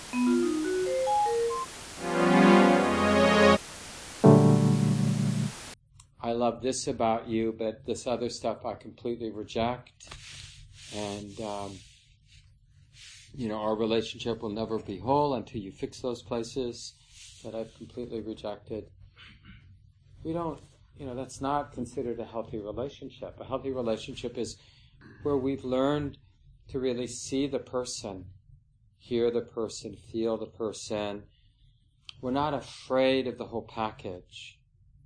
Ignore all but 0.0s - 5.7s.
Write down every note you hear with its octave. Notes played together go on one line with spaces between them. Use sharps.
B3
F4
D#4
F#4
C5
G#5
A#4
C6
F3 G3 B3 C#4 F4
F2 G#3 C#5 D#5
A#2 D3 F#3 G3 A3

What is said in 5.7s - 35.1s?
I love this about you, but this other stuff I completely reject. And, um, you know, our relationship will never be whole until you fix those places that I've completely rejected. We don't, you know, that's not considered a healthy relationship. A healthy relationship is where we've learned to really see the person, hear the person, feel the person. We're not afraid of the whole package.